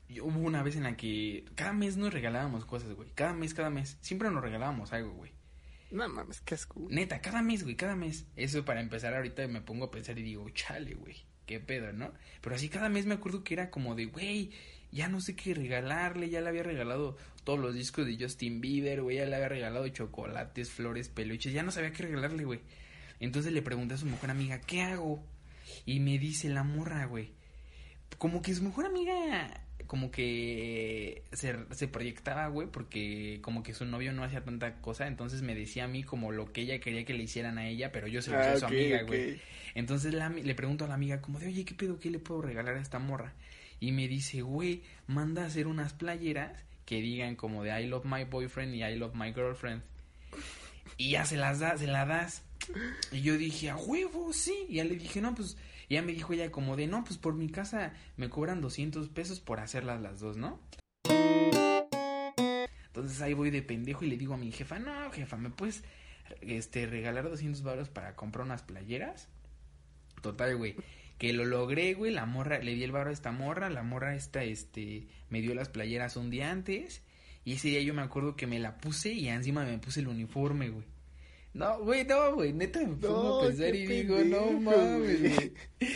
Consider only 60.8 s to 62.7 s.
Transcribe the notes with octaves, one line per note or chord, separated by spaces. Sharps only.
E3 D#4
D4 G4
C#4
B3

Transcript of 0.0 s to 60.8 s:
hubo una vez en la que cada mes nos regalábamos cosas, güey. Cada mes, cada mes, siempre nos regalábamos algo, güey. No mames, qué asco. Neta, cada mes, güey, cada mes. Eso para empezar ahorita me pongo a pensar y digo, chale, güey, qué pedo, ¿no? Pero así cada mes me acuerdo que era como de, güey, ya no sé qué regalarle, ya le había regalado todos los discos de Justin Bieber, güey, ya le había regalado chocolates, flores, peluches, ya no sabía qué regalarle, güey. Entonces le pregunté a su mejor amiga, ¿qué hago? Y me dice la morra, güey, como que su mejor amiga como que se, se proyectaba, güey, porque como que su novio no hacía tanta cosa, entonces me decía a mí como lo que ella quería que le hicieran a ella, pero yo se lo Ah, hacía a su amiga, güey. Entonces la, le pregunto a la amiga como de, oye, ¿qué pedo? ¿Qué le puedo regalar a esta morra? Y me dice, güey, manda a hacer unas playeras que digan como de I love my boyfriend y I love my girlfriend. Y ya se las da, se la das. Y yo dije, a huevo, sí. Y ya le dije, no, pues, y ya me dijo ella como de, no, pues por mi casa me cobran 200 pesos por hacerlas las dos, ¿no?